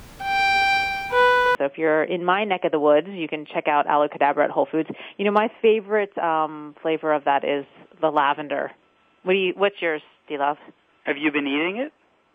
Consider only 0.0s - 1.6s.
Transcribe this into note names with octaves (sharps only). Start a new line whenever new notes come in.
G5
B4